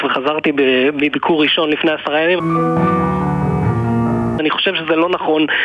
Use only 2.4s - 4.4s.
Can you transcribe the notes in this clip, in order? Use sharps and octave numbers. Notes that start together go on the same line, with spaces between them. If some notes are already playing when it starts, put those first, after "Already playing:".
Already playing: E3 C#6
D6
B3
F#2
D6
D2
D3
E1
A#2
A#3
A#1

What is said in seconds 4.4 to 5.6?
אני חושב שזה לא נכון